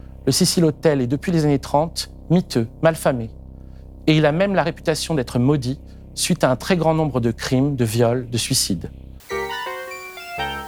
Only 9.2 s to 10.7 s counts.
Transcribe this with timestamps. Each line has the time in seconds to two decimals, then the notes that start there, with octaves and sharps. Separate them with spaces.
9.29 C#2 G4 A#4 B6 C#7
9.49 A#5 B5 F#6 A6
9.66 F#4 C5
9.87 F#4 D7
10.17 F5 E7
10.38 C#2 A4 G5 A#5 G6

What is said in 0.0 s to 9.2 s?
le Cecil Hotel est depuis les années 30 miteux, malfamé. Et il a même la réputation d'être maudit suite à un très grand nombre de crimes, de viols, de suicides.